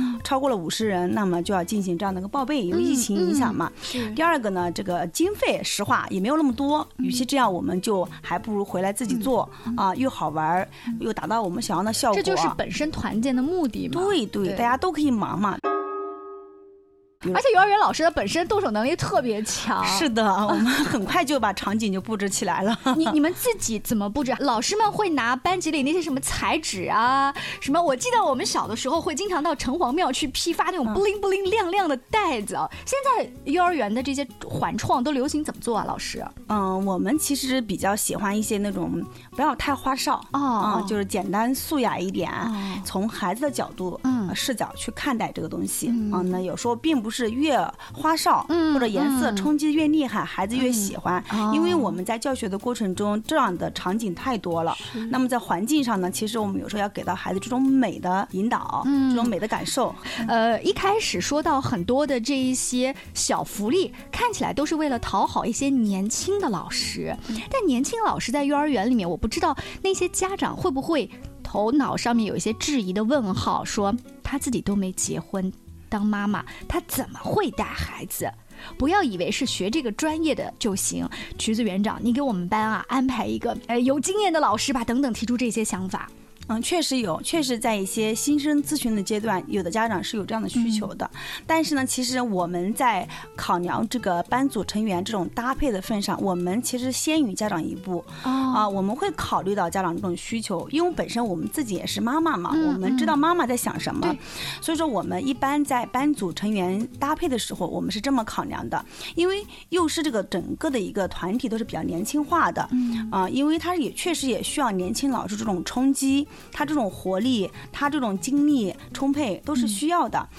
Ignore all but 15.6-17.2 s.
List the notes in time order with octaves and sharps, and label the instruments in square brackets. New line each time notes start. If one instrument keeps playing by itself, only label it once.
[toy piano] D4 D#4 G4 D5 F5 D#6